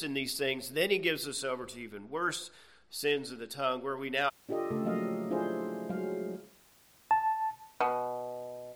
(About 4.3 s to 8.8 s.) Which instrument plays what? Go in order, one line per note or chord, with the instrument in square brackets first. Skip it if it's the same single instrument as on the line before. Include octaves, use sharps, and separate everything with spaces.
[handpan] D4 F4 G4 A4 D#5
C#3 A3 A4
F3 F#3 A#3 D#5 F5
D4 E4 F4 G#4 C5
F#3 G#3 F5
[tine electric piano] A5
[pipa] B2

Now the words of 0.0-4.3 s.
in these things, then he gives us over to even worse sins of the tongue, where we now